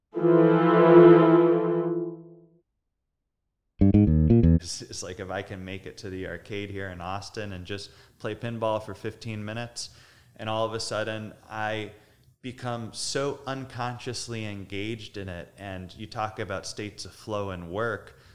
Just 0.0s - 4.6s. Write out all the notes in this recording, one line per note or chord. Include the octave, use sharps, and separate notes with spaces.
E3 F3 E4 F4 A4
G2
G#2
D#2
A#2
E2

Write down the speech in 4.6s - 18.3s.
Is, is like if I can make it to the arcade here in Austin and just play pinball for 15 minutes, and all of a sudden I become so unconsciously engaged in it. And you talk about states of flow and work.